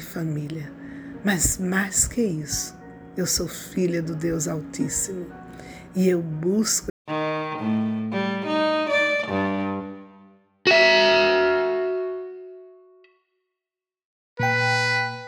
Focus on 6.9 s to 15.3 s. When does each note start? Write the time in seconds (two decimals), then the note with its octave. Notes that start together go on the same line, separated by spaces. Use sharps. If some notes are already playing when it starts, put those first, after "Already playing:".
7.07 D#3
7.59 A2
8.12 G3
8.47 D#4
8.90 D5
9.28 G2
10.67 F#4 E5
14.40 A#2 B4 G5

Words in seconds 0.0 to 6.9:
família. Mas mais que isso, eu sou filha do Deus Altíssimo e eu busco